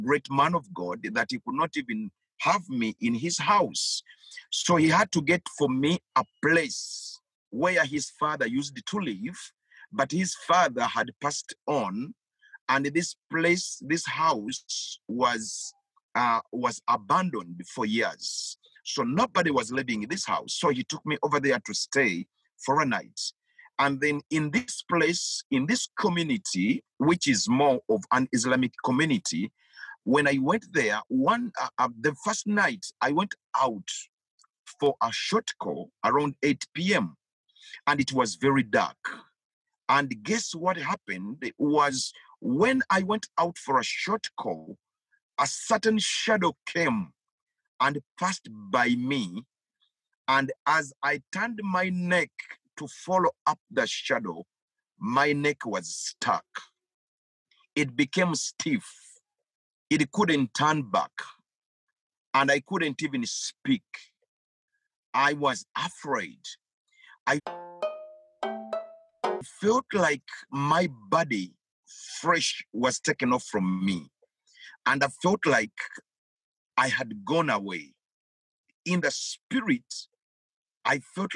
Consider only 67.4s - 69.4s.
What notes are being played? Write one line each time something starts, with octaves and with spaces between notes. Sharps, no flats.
F3
D#5
A3 G4
E5
F#3 G#3 A#4